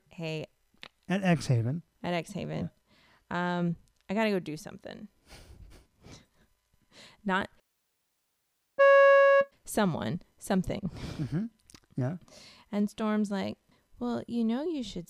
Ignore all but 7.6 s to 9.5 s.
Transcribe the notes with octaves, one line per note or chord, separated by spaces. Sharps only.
C#5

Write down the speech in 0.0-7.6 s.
"Hey, At X Haven, at X Haven, um, I gotta go do something. Not